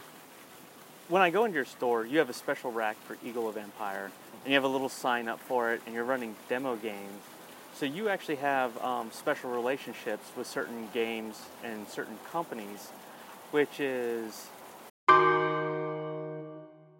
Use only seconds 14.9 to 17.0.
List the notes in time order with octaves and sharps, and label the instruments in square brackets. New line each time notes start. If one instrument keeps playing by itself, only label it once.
[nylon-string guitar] D#3 F#4 G#5 [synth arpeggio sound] C6 D6 G6